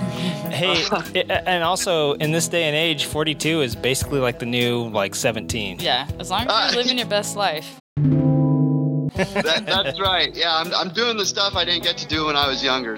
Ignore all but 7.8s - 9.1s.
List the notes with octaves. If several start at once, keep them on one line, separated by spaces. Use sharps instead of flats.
D3
C4
E4
D#3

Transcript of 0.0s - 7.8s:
Hey, i- and also in this day and age, 42 is basically like the new like 17. Yeah, as long as Uh, you're living your best life.